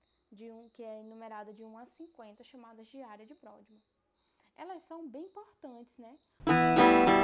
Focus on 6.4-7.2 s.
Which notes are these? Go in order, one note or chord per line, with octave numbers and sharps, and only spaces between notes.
E3 B3 E4
A2 G3 B3 E4
B2 G3 E4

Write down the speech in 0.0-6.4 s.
De um, que é enumerada de 1 a 50, chamadas de área de Brodmann. Elas são bem importantes, né?